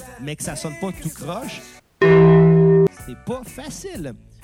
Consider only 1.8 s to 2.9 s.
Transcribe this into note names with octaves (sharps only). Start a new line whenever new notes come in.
E3 G4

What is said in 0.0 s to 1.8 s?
mais que ça sonne pas tout croche,